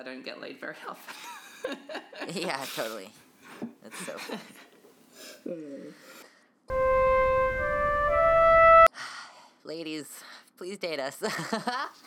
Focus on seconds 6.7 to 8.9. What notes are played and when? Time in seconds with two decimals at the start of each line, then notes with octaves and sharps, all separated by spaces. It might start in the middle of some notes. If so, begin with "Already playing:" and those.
Already playing: C5
7.60 D5
8.10 E5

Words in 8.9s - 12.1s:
Ladies, please date us.